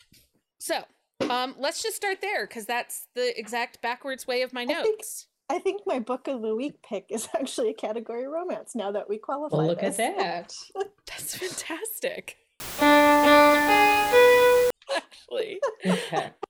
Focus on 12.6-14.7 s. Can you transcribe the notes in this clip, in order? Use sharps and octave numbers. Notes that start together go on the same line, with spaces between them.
D4
D4
G#4
B4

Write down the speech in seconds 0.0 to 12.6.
So um let's just start there because that's the exact backwards way of my I think- notes. I think my book of the week pick is actually a category romance now that we qualify. Well, look this. at that. That's fantastic.